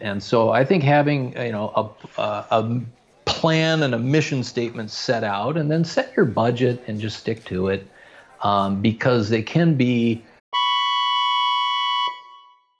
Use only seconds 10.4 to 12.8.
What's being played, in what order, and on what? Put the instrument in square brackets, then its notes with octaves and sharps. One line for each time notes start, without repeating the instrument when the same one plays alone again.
[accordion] B5 C#6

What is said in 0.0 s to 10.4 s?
And so I think having you know a, a, a, plan and a mission statement set out, and then set your budget and just stick to it, um, because they can be